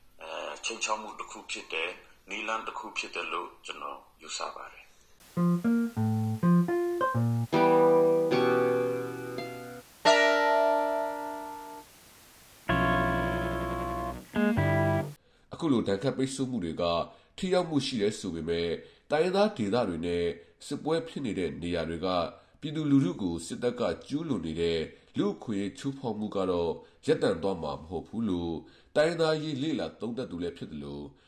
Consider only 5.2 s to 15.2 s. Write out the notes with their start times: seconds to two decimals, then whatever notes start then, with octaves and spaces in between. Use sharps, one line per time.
5.37 F3
5.64 A#3
5.97 A2
6.43 F3
6.68 F4
7.01 C5
7.14 A#2
7.52 E3 G3 B3 G4
8.31 B2 C#4 G4 C#6
9.38 F5
10.05 D4 A#4 E5
12.69 B1 F3 C#4 E4 F4 C#5
14.36 G#3 A#3
14.57 G2 D3 G3 E4